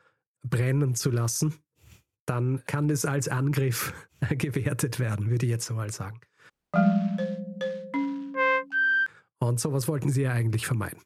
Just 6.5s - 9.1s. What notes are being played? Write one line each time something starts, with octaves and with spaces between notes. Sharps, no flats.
F3 G3 G#3
C5
C5
C#4
C5
G6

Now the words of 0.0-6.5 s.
brennen zu lassen, dann kann das als Angriff gewertet werden, würde ich jetzt mal sagen.